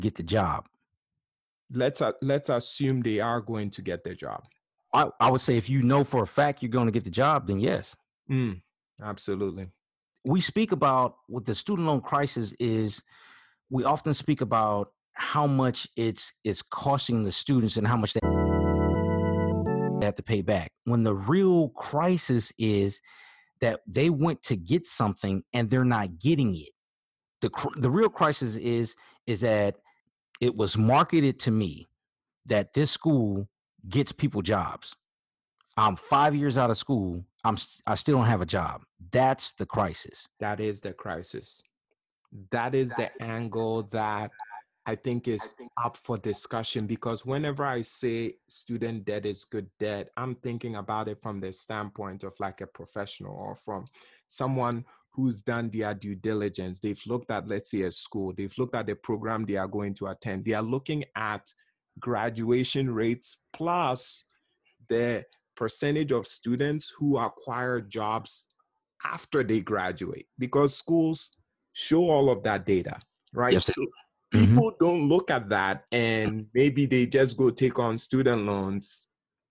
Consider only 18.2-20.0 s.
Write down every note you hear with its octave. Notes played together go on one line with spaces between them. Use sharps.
E2 D3 F#3 A3 E4 B4
F#2 E3 A3
C#3 F#3 A3 A4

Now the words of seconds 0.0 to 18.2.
get the job? Let's uh, let's assume they are going to get their job. I, I would say if you know for a fact you're going to get the job, then yes. Mm, absolutely. We speak about what the student loan crisis is we often speak about how much it's it's costing the students and how much they